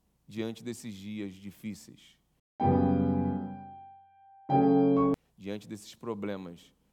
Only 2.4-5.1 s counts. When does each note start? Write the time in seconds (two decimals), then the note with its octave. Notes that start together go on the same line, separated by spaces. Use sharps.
2.60 F#2 C#3 G3 B3 G5
4.49 C#3 F#3 A3 C#4 G5
4.97 C#6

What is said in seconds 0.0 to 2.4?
diante desses dias difíceis,